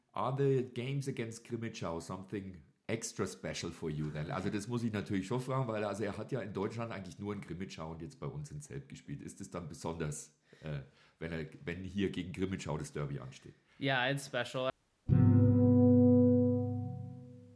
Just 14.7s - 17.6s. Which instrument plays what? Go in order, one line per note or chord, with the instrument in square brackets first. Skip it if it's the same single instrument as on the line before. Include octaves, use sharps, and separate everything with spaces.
[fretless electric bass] G#2 C3 F3 [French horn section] B3